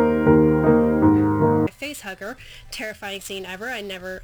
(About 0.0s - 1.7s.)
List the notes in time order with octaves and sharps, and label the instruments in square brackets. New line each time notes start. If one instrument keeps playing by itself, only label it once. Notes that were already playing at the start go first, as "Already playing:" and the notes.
Already playing: [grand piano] D#2 D#3 A#3 D#4 A#4 C5
D#2 A#4
D#3 A#3 D#4
G#2
D#3 A#3 D#4